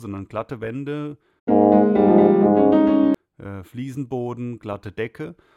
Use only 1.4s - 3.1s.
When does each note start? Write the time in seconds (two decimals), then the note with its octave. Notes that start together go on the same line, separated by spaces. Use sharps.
1.48 G#2 A#3
1.72 G#3
1.95 G#2 G3
2.07 F3
2.18 G3
2.41 G#2 G#3
2.57 C#4
2.72 D#4
2.87 C#4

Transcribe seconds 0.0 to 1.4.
sondern glatte Wände